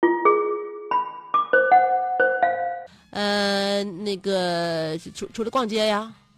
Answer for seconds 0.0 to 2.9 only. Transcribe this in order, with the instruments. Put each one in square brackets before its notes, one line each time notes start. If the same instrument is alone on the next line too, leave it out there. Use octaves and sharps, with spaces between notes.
[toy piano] F4
G#4
B5
D6
C5
F#5
C5
F5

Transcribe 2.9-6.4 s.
呃，那个出出来逛街呀，